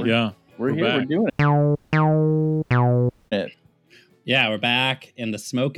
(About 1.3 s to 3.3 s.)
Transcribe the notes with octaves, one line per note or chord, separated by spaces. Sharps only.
D3
D#3
B2